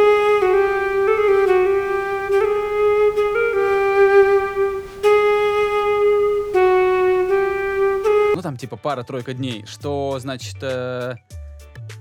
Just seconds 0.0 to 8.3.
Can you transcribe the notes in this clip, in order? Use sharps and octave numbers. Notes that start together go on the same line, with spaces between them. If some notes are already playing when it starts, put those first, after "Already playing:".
Already playing: G#4
F#4
G4
A4
G#4
G4
F#4
G4
G4
A4
G#4
G#4
A#4
G4
G#4
F#4
G4
A4
G#4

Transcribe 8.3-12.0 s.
ну там типа пара-тройка дней, что, значит, э,